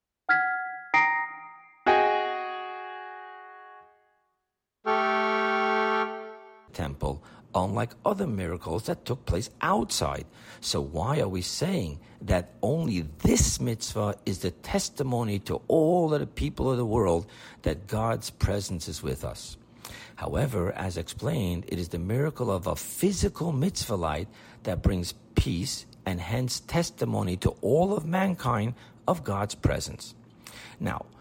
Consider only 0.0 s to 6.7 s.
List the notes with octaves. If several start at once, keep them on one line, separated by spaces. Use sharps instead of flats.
F#5 F6 G#6 B6
G5 A#5 D#6 A#6 C7 D7
F#4 G#4 D#5 G5 G#5
A3 G4 A4 G5 C#6 F6